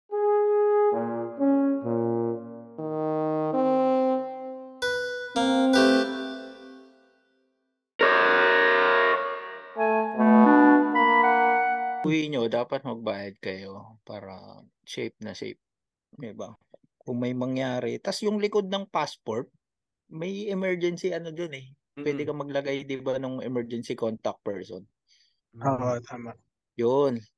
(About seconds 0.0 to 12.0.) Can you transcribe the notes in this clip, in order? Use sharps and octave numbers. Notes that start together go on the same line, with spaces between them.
G#4
A#2
C#4
A#2
D#3
C4
B4
A#3 C4
A3 G4 B4
A#4 C#5
A3 G#5
B2 A3
D4
A#3 B5
F#5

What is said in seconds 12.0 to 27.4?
uwi nyo, dapat magbayad kayo para safe na safe. Diba? Kung may mangyari. Tapos yung likod ng passport, may emergency ano dun eh. Pwede ka maglagay, di ba, ng emergency contact person. Oo, tama. Yun,